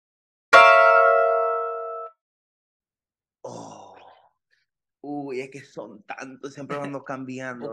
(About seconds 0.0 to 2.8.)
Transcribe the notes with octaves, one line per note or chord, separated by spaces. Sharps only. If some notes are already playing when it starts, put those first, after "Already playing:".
A#4 C#5 E5 F5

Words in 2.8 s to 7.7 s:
Oh, Uy, es que son tantos, siempre van cambiando.